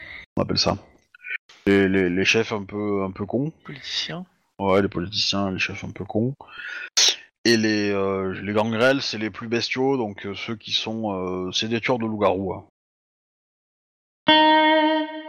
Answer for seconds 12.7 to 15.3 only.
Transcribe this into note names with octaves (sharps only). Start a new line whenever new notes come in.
D#4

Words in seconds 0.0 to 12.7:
on appelle ça? Les, les, les chefs un peu, un peu cons. Politicien Ouais, les politiciens, les chefs un peu cons. Et les, euh, les gangrels, c'est les plus bestiaux, donc euh, ceux qui sont. euh, c'est des tueurs de loups-garous, hein.